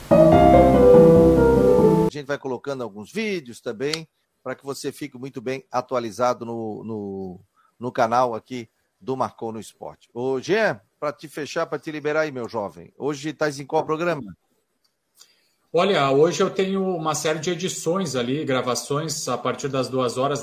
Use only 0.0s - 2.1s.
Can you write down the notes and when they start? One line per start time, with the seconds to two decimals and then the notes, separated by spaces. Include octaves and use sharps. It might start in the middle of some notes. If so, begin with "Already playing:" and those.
0.11 E3 D#5
0.32 C2 F5
0.52 C3 C5
0.74 G3 B4
0.94 E3
1.15 C2
1.36 C3 A#4
1.53 G3 B4
1.67 A4
1.78 E3 A4